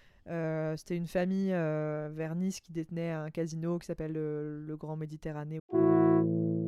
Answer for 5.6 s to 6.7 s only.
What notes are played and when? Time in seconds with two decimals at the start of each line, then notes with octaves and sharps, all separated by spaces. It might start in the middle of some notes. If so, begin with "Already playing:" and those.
5.72 A2 E3 E4 F#4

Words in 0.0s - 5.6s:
Euh, C'était une famille vers Nice qui détenait un casino qui s'appelle le Grand Méditerranée